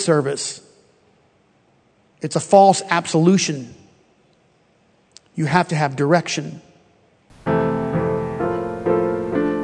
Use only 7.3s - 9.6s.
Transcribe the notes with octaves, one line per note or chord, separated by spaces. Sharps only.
F2 C3 E3 A3
F2 C3 E3 A3
A2 F3 A#3 F4 A4
A2 F3 A#3 F4 A4
F3 A3 D4